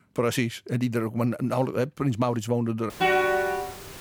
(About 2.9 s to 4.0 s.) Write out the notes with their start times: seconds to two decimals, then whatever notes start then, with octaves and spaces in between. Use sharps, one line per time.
3.00 G3 F#4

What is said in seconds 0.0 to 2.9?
Precies. En die er ook maar hè, Prins Maurits woonde er.